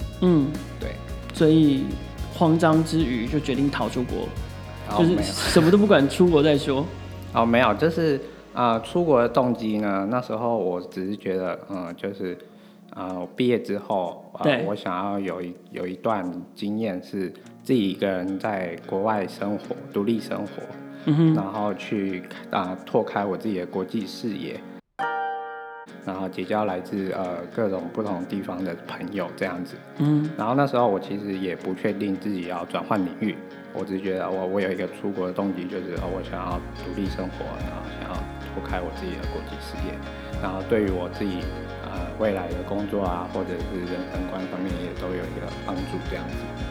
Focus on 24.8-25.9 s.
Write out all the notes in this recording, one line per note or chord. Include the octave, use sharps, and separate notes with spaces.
A#4 D5 G5